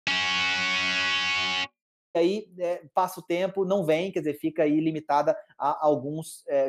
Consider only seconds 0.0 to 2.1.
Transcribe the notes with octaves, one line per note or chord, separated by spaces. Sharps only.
C#4 F#4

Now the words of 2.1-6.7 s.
aí é, passa o tempo, não vem, quer dizer, fica aí limitada a alguns é,